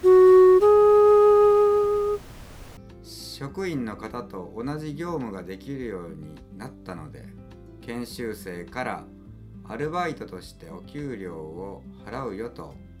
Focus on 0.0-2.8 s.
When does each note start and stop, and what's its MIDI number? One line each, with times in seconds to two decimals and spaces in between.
0.04 0.57 66
0.61 2.14 68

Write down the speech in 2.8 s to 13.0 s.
職員の方と同じ業務ができるようになったので研修生からアルバイトとしてお給料を払うよと